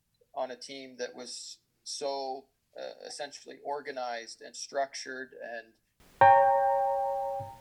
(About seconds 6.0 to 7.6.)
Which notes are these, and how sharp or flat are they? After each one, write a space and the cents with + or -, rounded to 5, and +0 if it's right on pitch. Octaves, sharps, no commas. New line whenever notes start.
C#5 +0 G5 +20 A#5 -20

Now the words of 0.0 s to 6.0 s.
on a team that was so uh, essentially organized and structured, and